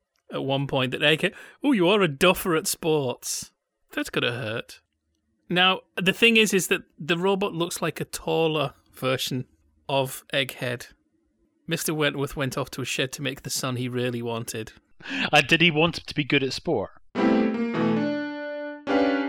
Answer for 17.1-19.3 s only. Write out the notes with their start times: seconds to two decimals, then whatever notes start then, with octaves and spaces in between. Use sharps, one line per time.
17.15 G3 A3 B3 C4 E4 G4
17.54 A#3
17.74 B2 E3 A3
17.96 D4
18.87 C#4 D4 G4 B4 F5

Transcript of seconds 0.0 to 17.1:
at one point that oh, you are a duffer at sports. That's gonna hurt. Now the thing is, is that the robot looks like a taller version of Egghead. Mr. Wentworth went off to a shed to make the son he really wanted. And did he want him to be good at sport?